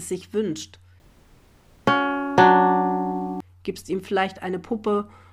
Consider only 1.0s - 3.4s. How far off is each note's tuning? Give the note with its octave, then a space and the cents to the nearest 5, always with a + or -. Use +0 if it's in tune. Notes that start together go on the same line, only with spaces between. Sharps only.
C#4 +20 F#4 -20
F#3 +0 D4 +0